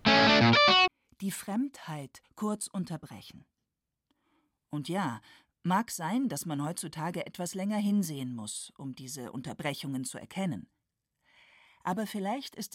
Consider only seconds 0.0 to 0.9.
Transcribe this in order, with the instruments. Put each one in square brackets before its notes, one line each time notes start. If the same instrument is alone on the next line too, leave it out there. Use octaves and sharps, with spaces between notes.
[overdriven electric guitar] A3 C#4
A3 D4
A#2
A#4 D5
F#4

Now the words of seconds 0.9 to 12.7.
die Fremdheit kurz unterbrechen. Und ja, mag sein, dass man heutzutage etwas länger hinsehen muss, um diese Unterbrechungen zu erkennen. Aber vielleicht ist